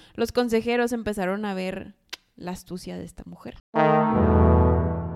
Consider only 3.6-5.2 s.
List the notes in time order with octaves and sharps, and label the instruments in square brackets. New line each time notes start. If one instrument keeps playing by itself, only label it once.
[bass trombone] D#3 [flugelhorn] A3
[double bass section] E2 G2 [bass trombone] B2